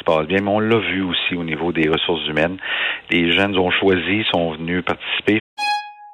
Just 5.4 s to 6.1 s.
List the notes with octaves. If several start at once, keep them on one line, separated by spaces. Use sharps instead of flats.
G#5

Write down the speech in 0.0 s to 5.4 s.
se passe bien, mais on l'a vu aussi au niveau des ressources humaines. Les jeunes ont choisi, sont venus participer.